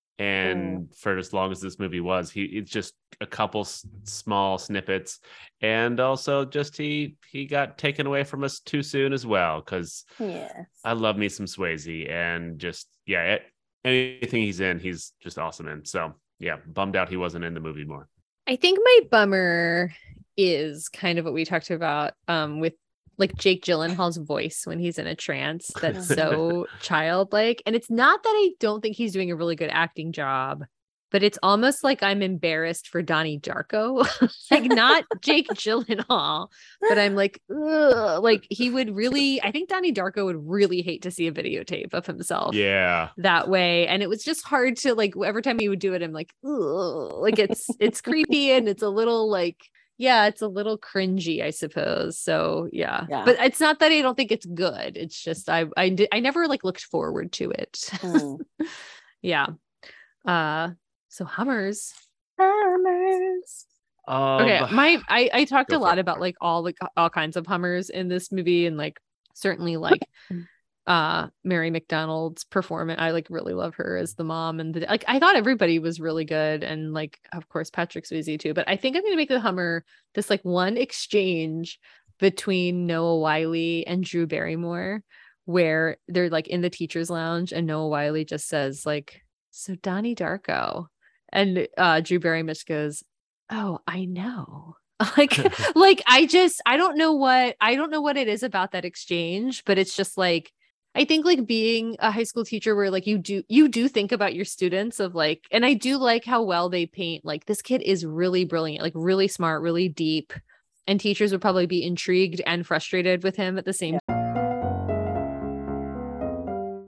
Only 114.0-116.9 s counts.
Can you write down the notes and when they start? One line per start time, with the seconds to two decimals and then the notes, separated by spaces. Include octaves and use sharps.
114.08 A#1 F5
114.35 B3 F5
114.51 F5
114.61 F#1 F#5
114.88 G#3 E5
115.07 F5
115.15 C#2 E5
115.41 C#2
115.67 C#2
115.95 B3
116.21 F2 D#5
116.47 G3 F5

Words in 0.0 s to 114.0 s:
And for as long as this movie was, he it's just a couple s- small snippets, and also just he he got taken away from us too soon as well. Because Yeah. I love me some Swayze, and just yeah, it, anything he's in, he's just awesome in. So yeah, bummed out he wasn't in the movie more. I think my bummer is kind of what we talked about um with like Jake Gyllenhaal's voice when he's in a trance that's so childlike. And it's not that I don't think he's doing a really good acting job but it's almost like I'm embarrassed for Donnie Darko. Like not Jake Gyllenhaal but I'm like ugh, like he would really I think Donnie Darko would really hate to see a videotape of himself Yeah, that way. And it was just hard to like every time he would do it i'm like Ugh. like it's it's creepy and it's a little like yeah it's a little cringy i suppose so yeah. Yeah. but it's not that i don't think it's good it's just i i did i never like looked forward to it Hmm. yeah uh so hummers Farmers. um, okay my i i talked a lot it. about like all the all kinds of hummers in this movie and like certainly like uh mary mcdonnell's performance. I like really love her as the mom and the like i thought everybody was really good and like of course patrick swayze too but i think i'm gonna make the hummer this like one exchange between noah wyle and drew barrymore where they're like in the teachers lounge and noah wyle just says like so donnie darko and uh drew barrymore goes oh i know. Like like i just i don't know what i don't know what it is about that exchange but it's just like i think like being a high school teacher where like you do you do think about your students of like and i do like how well they paint like this kid is really brilliant like really smart really deep and teachers would probably be intrigued and frustrated with him at the same Yeah.